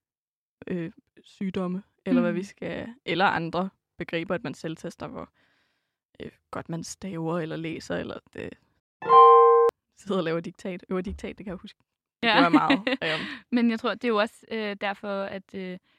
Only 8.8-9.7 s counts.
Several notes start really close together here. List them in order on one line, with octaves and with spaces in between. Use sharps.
A5 A#4 C6 G5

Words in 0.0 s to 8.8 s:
øh, sygdomme, eller mm. hvad Mm. vi skal, eller andre begreber, at man selv tester, hvor øh, godt man staver, eller læser, eller det,